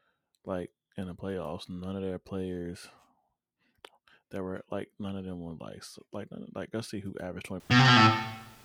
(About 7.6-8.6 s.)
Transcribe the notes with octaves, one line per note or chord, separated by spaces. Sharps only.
B2
C3
B2
A2